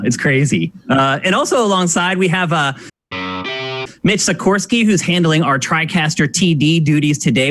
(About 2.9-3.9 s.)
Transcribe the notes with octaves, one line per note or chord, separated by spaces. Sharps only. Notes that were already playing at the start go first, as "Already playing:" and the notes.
F#2
G4 E5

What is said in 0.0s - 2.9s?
It's crazy. Uh, and also alongside we have uh,